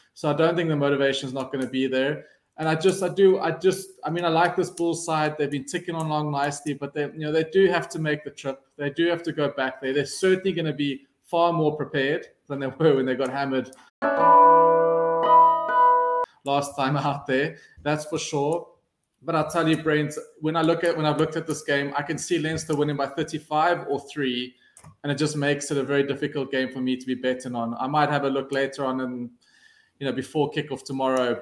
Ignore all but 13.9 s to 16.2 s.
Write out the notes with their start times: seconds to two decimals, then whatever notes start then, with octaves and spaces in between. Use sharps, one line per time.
14.02 C#4 D4 E5
14.17 E3 D4
15.23 D#5 B5
15.68 B4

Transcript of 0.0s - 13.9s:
So I don't think the motivation is not going to be there. And I just, I do, I just, I mean, I like this Bulls side. They've been ticking along nicely, but they, you know, they do have to make the trip. They do have to go back there. They're certainly going to be far more prepared than they were when they got hammered